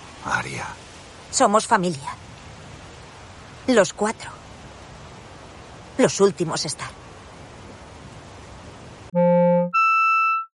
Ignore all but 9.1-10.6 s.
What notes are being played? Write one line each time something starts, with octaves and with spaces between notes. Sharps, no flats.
F3
E6